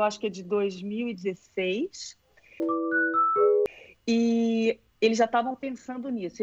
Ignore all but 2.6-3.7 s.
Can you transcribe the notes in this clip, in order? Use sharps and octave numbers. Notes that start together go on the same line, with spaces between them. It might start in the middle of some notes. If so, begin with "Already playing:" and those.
Already playing: E4 B4 D5
D6
F#6
E6
G#4 B4 D5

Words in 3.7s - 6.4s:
e eles já estavam pensando nisso.